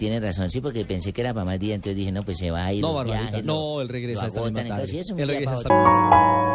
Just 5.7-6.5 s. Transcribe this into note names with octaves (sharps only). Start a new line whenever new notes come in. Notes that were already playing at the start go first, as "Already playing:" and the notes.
Already playing: G#2 F#3 C#5 G#5 B5
A#5 C#6
G#5 B5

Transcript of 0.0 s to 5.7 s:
tiene razón, sí, porque pensé que era para más días, entonces dije, no, pues se va a ir. No, viajes, no, él regresa lo esta misma entonces, tarde. sí, es un Él día regresa otro.